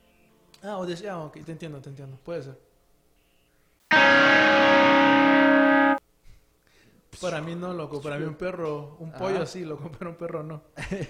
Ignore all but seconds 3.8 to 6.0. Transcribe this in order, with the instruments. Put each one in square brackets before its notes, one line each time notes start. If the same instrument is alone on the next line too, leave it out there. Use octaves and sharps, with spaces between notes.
[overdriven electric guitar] C#4 D#4